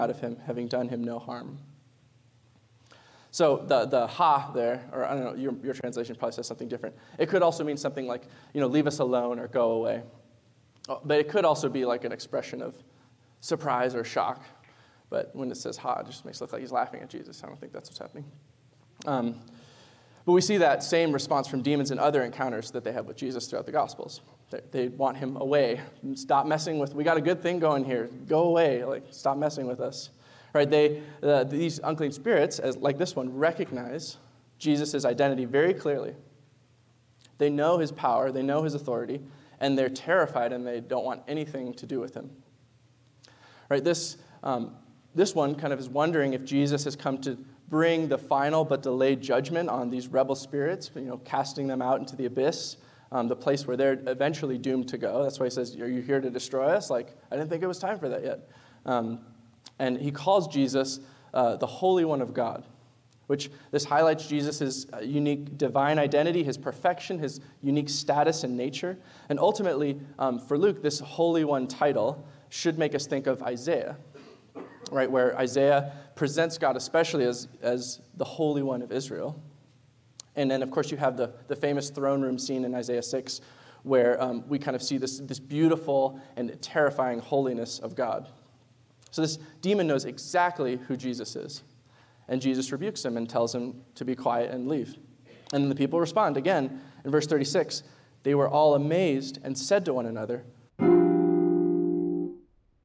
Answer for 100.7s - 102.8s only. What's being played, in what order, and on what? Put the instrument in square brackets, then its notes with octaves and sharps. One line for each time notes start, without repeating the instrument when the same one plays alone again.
[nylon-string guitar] F3 G3 C4 D4 F4 F#4